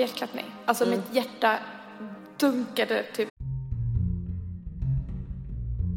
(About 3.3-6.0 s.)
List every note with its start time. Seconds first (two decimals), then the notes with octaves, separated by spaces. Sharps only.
3.40 C3
3.71 A#2
3.95 F2
4.29 G#3
4.66 D#3
4.82 C3
4.97 C#3
5.09 F#2
5.30 C#3
5.49 A#1
5.79 F2